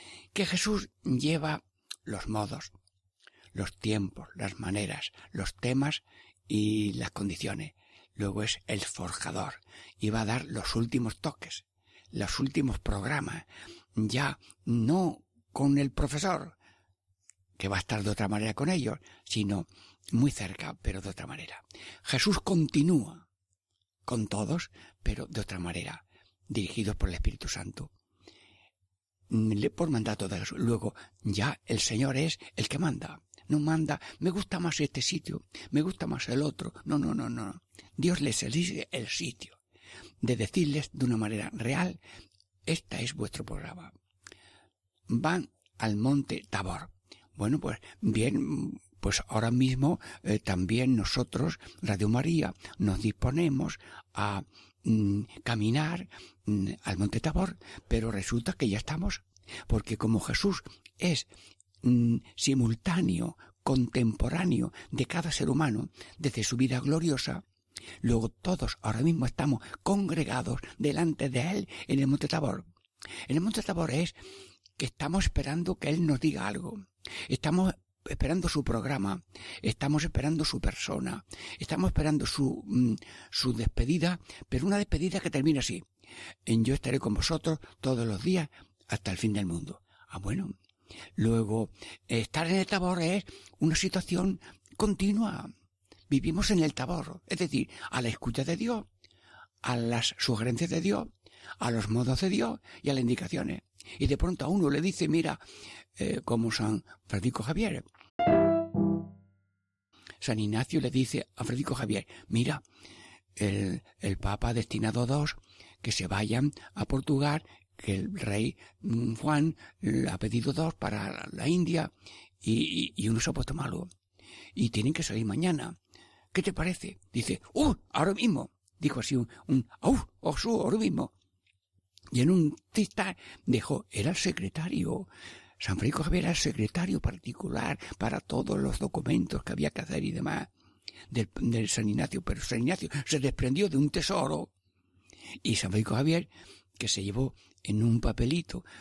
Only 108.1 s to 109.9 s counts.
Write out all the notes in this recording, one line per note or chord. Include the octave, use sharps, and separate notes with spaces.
F5
G2 E3 G3 E4 E5
G2 E3 G3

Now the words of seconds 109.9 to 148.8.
San Ignacio le dice a Francisco Javier, mira, el, el Papa ha destinado dos que se vayan a Portugal, que el rey mm, Juan ha pedido dos para la India y, y, uno se ha puesto malo. Y tienen que salir mañana. ¿Qué te parece? Dice, ¡uh! Ahora mismo. Dijo así un, un ¡uh! ahora mismo. Y en un tista dejó, era el secretario. San Francisco Javier era el secretario particular para todos los documentos que había que hacer y demás del, del San Ignacio. Pero San Ignacio se desprendió de un tesoro y San Francisco Javier que se llevó en un papelito